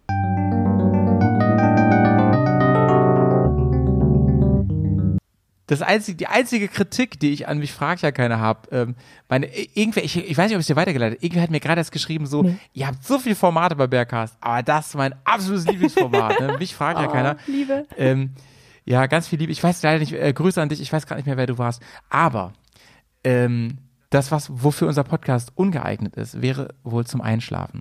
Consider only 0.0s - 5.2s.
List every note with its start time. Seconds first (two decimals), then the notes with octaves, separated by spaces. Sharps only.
0.09 G2 G5
0.24 F#3
0.37 D4
0.52 A#3
0.66 G2
0.79 F#3
0.94 D4
1.07 A#3
1.21 A2 F#5
1.35 G3
1.40 D#5
1.49 A2
1.58 D4 G5
1.77 A2 G5
1.91 G3 F#5
2.05 A2 D5
2.18 D4 C5
2.33 C3 D#5
2.46 F#3 F#5
2.60 C3 D#5
2.74 C4 A4
2.89 C3 F#4
3.02 F#3
3.17 C3
3.31 C4
3.45 D2
3.58 C3
3.72 C4
3.87 G3
4.00 D2
4.15 C3
4.28 C4
4.42 G3
4.56 G2
4.70 D#3
4.85 G2
4.98 F#3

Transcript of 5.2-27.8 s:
das einzige, die einzige Kritik, die ich an mich fragt ja keiner habe, ähm, meine, irgendwer, ich, ich weiß nicht, ob ich es dir weitergeleitet, irgendwer hat mir gerade erst geschrieben, so, Nee. ihr habt so viele Formate bei Bergcast, aber das ist mein absolutes Lieblingsformat. ne? Mich fragt ja Oh, keiner. Liebe. Ähm, ja, ganz viel Liebe. Ich weiß leider nicht, äh, Grüße an dich, ich weiß gerade nicht mehr, wer du warst. Aber ähm, das, was wofür unser Podcast ungeeignet ist, wäre wohl zum Einschlafen.